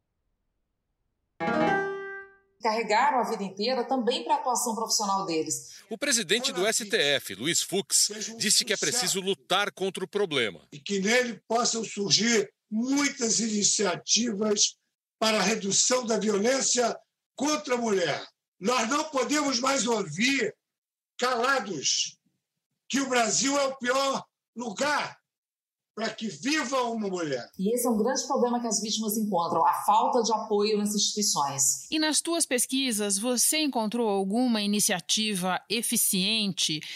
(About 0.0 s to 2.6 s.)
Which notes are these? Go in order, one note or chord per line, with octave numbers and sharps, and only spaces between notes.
E3
A#3
D#4
E3
G4